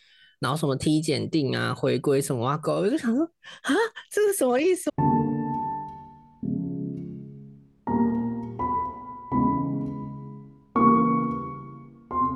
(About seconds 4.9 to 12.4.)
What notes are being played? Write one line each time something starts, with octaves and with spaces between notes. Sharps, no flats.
D3 G3 A#3 A5
C#3 F3 G#3
A#2 G3 A#3 A#5
B5
C#3 E3 G#3 B5
C#3 E3 G3 A#3 C#6
C6
C3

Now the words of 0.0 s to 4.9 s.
然后什么 T 检定啊、回归什么啊，狗，我就想说啊，这是什么意思？